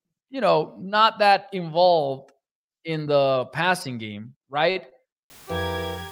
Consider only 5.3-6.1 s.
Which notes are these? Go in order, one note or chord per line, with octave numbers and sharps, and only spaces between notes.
F2 E3 G4 A#4 G#6